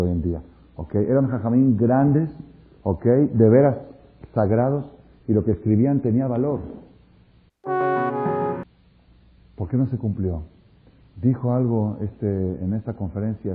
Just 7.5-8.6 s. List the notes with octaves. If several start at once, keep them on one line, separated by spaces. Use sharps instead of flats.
C#3 C#4 F#4
C#3 C#4
B2 B3
G#4
F#2 F#3
F3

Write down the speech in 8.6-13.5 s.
¿Por qué no se cumplió? Dijo algo este, en esta conferencia,